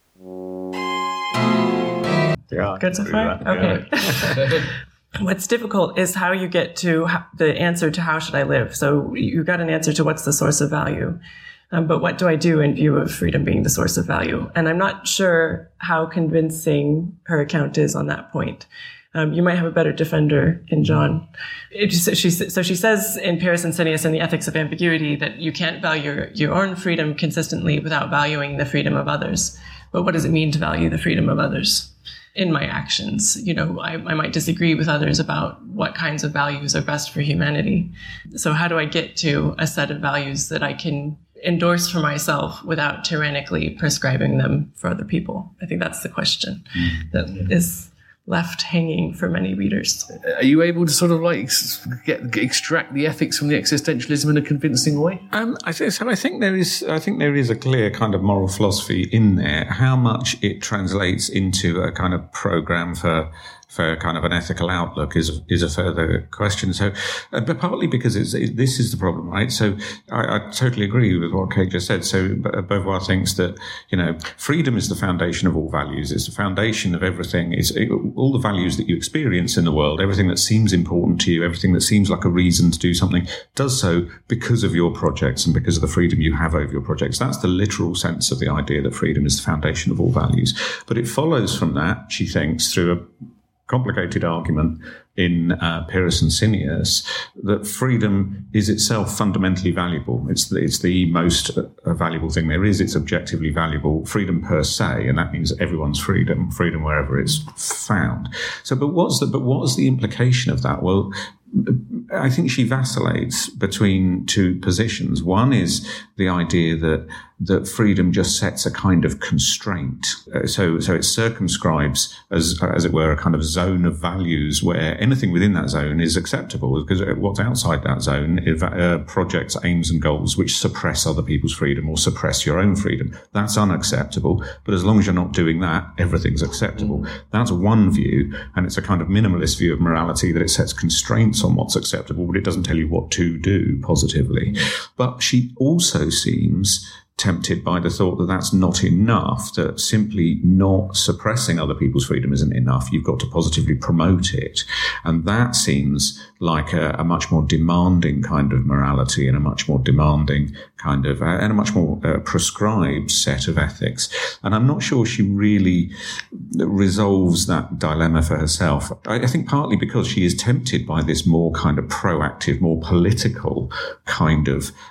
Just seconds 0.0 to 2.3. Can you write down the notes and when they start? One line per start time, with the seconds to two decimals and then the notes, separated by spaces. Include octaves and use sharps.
0.18 F#2
0.72 G#5 C6
1.34 B2 F3 A3 B3 E4
2.04 D#3 F#3 D#4 E4 G4 E5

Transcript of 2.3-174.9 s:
Yeah. Good so far? Okay. What's difficult is how you get to the answer to how should I live. So you got an answer to what's the source of value. Um, but what do I do in view of freedom being the source of value? And I'm not sure how convincing her account is on that point. Um, you might have a better defender in John. Just, she, so she says in Pyrrhus and Cineas in the Ethics of Ambiguity that you can't value your, your own freedom consistently without valuing the freedom of others. But what does it mean to value the freedom of others? in my actions. You know, I, I, might disagree with others about what kinds of values are best for humanity. So how do I get to a set of values that I can endorse for myself without tyrannically prescribing them for other people? I think that's the question mm-hmm. that is left hanging for many readers. Are you able to sort of like get, extract the ethics from the existentialism in a convincing way? Um, I think so. I think there is. I think there is a clear kind of moral philosophy in there. How much it translates into a kind of program for for kind of an ethical outlook is is a further question. So, uh, but partly because it, this is the problem, right? So, I, I, totally agree with what Kate just said. So, Beauvoir thinks that you know freedom is the foundation of all values. It's the foundation of everything. It's it, all the values that you experience in the world. Everything that seems important to you, everything that seems like a reason to do something, does so because of your projects and because of the freedom you have over your projects. That's the literal sense of the idea that freedom is the foundation of all values. But it follows from that, she thinks, through a complicated argument in uh, Pyrrhus and Cineas that freedom is itself fundamentally valuable. It's the, it's the most uh, valuable thing there is. It's objectively valuable. Freedom per se, and that means everyone's freedom, freedom wherever it's found. So, but what's the but what's the implication of that? Well, I think she vacillates between two positions. One is the idea that that freedom just sets a kind of constraint. Uh, so, so it circumscribes, as, as it were, a kind of zone of values where anything within that zone is acceptable because what's outside that zone is uh, projects, aims and goals which suppress other people's freedom or suppress your own freedom. That's unacceptable. But as long as you're not doing that, everything's acceptable. Mm. That's one view. And it's a kind of minimalist view of morality that it sets constraints on what's acceptable, but it doesn't tell you what to do positively. But she also seems tempted by the thought that that's not enough, that simply not suppressing other people's freedom isn't enough. You've got to positively promote it. And that seems like a, a much more demanding kind of morality and a much more demanding kind of, uh, and a much more uh, prescribed set of ethics. And I'm not sure she really resolves that dilemma for herself. I, I think partly because she is tempted by this more kind of proactive, more political kind of